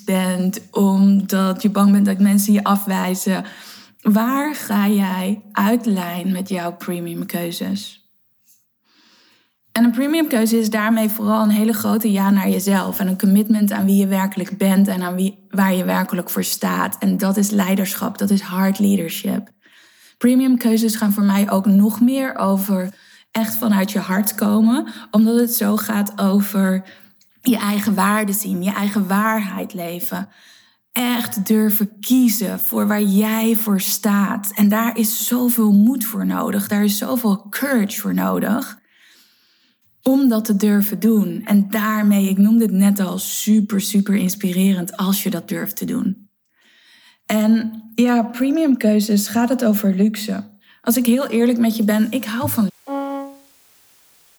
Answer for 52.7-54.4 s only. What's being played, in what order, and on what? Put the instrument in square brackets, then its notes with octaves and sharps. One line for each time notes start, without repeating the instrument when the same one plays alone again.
[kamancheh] C#4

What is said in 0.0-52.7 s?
bent, omdat je bang bent dat mensen je afwijzen. Waar ga jij uit lijn met jouw premium keuzes? En een premium keuze is daarmee vooral een hele grote ja naar jezelf. En een commitment aan wie je werkelijk bent en aan wie, waar je werkelijk voor staat. En dat is leiderschap, dat is hard leadership. Premium keuzes gaan voor mij ook nog meer over echt vanuit je hart komen. Omdat het zo gaat over je eigen waarde zien, je eigen waarheid leven. Echt durven kiezen voor waar jij voor staat. En daar is zoveel moed voor nodig. Daar is zoveel courage voor nodig om dat te durven doen. En daarmee, ik noemde het net al, super, super inspirerend als je dat durft te doen. En ja, premium keuzes gaat het over luxe. Als ik heel eerlijk met je ben, ik hou van